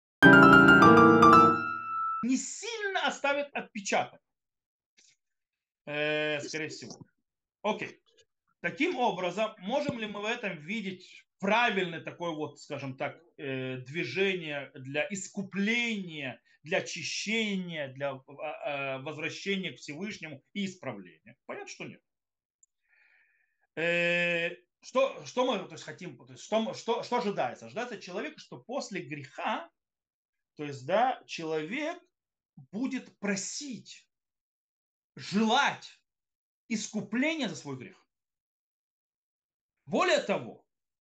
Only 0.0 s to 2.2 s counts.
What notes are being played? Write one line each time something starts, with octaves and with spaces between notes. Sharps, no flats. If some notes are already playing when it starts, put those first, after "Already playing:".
C#3 E3 G3 G6
F6
E6
F6
F6
A2 E3 A#3 D6
D6
D6
E6